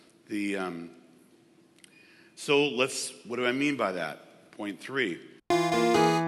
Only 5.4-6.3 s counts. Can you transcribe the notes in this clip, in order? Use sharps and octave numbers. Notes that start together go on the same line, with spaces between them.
E3 F4
A#3 F4
E3 G#4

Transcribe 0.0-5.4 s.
The, um, so let's, what do I mean by that? Point three.